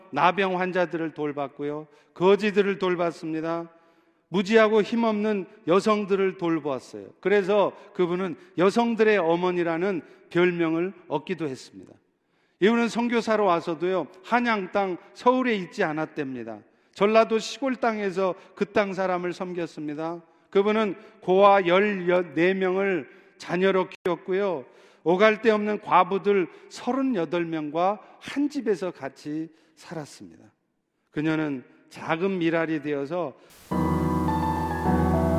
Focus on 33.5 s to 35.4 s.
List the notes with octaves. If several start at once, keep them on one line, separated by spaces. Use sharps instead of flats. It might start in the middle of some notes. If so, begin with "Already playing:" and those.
E2 D#3 F#3 B5
A5
A5
A5
G#5
E2 D#3 F#3 F#5
E5